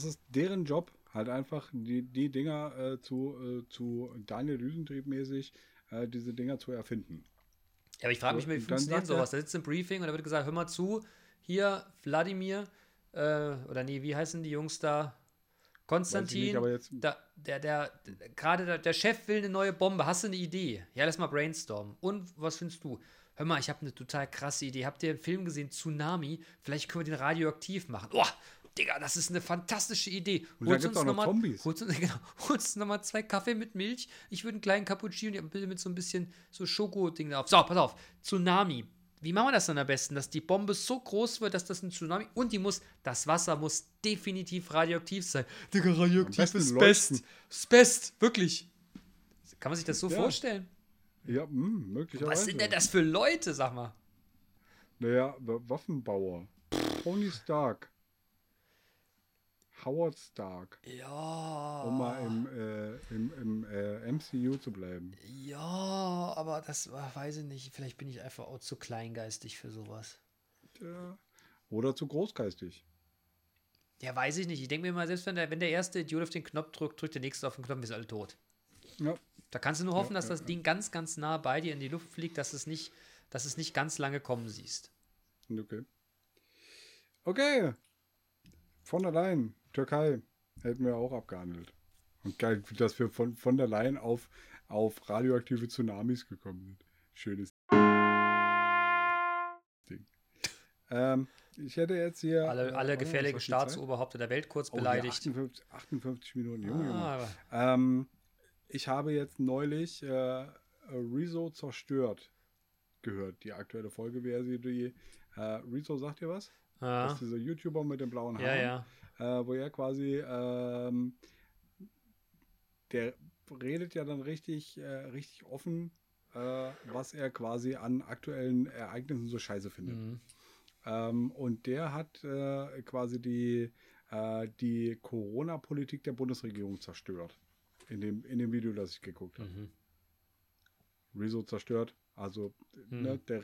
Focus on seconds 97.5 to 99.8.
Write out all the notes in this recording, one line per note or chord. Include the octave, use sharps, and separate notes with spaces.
G#2 F4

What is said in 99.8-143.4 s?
Ding. Ähm, ich hätte jetzt hier. Alle, äh, alle mal, gefährlichen? Staatsoberhäupter der Welt kurz Oh, beleidigt. 58, 58 Minuten, Junge, Junge. Ah, Ähm, ich habe jetzt neulich äh, Rezo zerstört gehört. Die aktuelle Folge wäre sie die. Äh, Rezo sagt ihr was? Das ah, ist dieser YouTuber mit dem blauen Haar. ja, ja. Äh, wo er quasi ähm, der redet ja dann richtig, äh, richtig offen, äh, was er quasi an aktuellen Ereignissen so scheiße findet. Mhm. Ähm, und der hat äh, quasi die, äh, die Corona-Politik der Bundesregierung zerstört. In dem, in dem Video, das ich geguckt habe. Mhm. Rezo zerstört. Also, mhm. ne, der